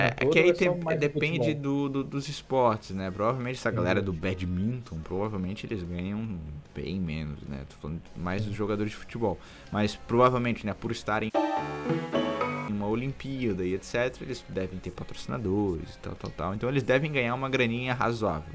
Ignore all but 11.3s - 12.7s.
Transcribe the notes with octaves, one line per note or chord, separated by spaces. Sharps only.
D#4 E4 D5 G5 A5
D2
E3 B3
E2 D#3 A3 E4 C#5 F#7
G1 B4 D#6 C#7